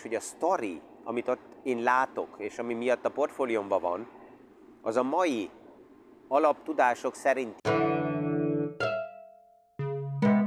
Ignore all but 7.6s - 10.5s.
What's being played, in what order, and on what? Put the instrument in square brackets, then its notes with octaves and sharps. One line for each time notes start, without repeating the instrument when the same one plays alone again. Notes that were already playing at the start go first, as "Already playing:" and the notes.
[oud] F#2 D3 E3
E5 F5
[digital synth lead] C#3
[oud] C3 B3 [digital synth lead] G#3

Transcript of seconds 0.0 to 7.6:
hogy a story, amit ott én látok, és ami miatt a portfóliómban van, az a mai alaptudások szerint